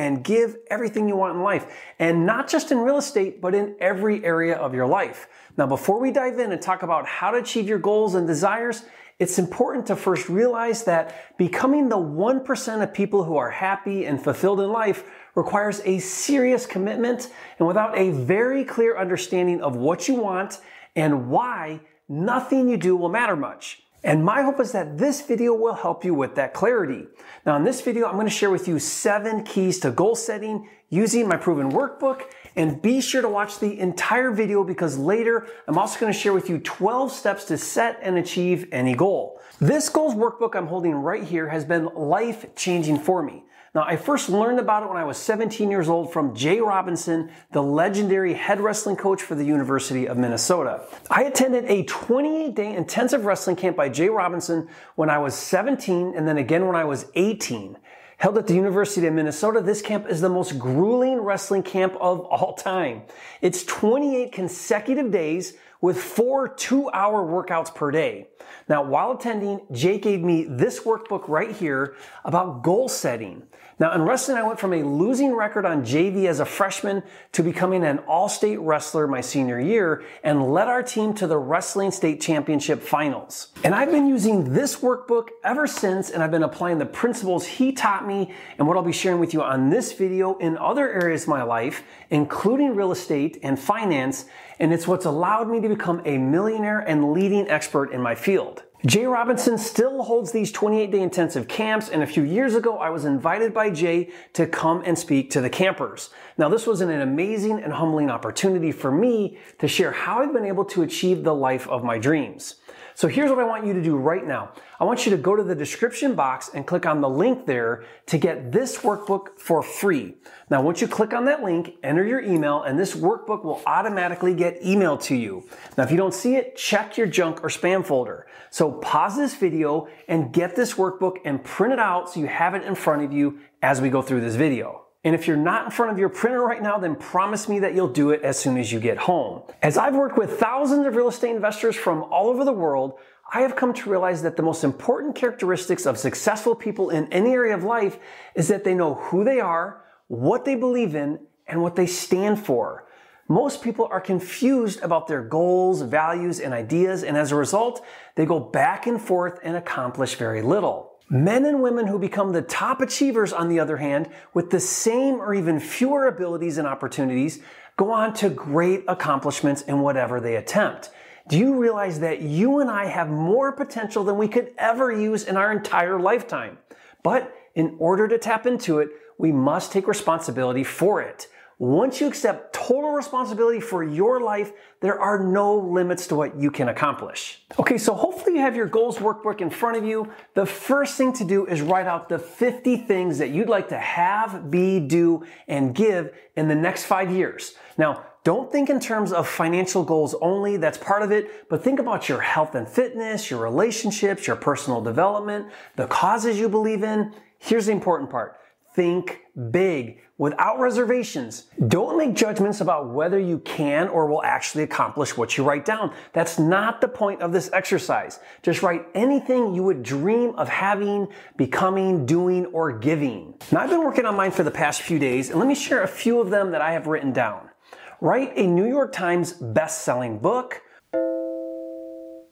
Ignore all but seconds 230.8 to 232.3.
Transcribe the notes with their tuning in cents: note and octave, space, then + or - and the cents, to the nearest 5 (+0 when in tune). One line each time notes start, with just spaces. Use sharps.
E4 +0 C5 +0 E5 -25